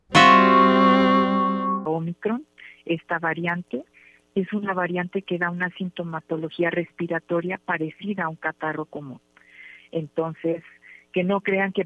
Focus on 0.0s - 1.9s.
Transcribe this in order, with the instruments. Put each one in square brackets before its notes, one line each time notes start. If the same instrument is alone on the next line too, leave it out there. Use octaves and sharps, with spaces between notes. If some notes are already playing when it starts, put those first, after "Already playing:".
[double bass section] G3 [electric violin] C4 [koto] F4 F#4 E5 [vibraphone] C#6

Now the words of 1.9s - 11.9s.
Omicron, esta variante, es una variante que da una sintomatología respiratoria parecida a un catarro común. Entonces, que no crean que